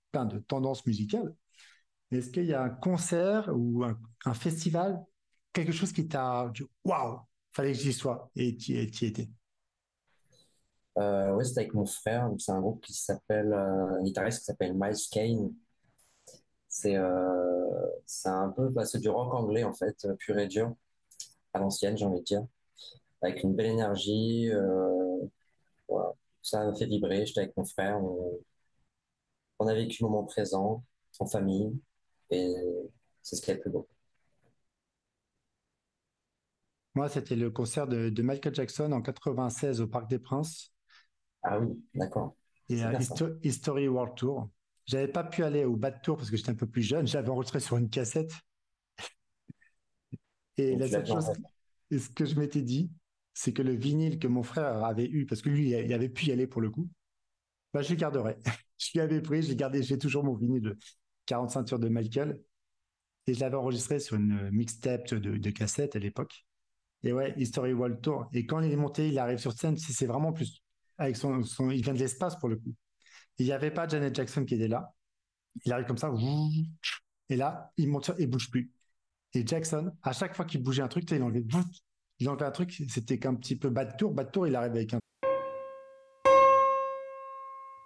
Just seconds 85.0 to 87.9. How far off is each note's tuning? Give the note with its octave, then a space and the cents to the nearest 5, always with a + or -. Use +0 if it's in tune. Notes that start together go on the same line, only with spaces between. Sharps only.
C5 +40
C5 +45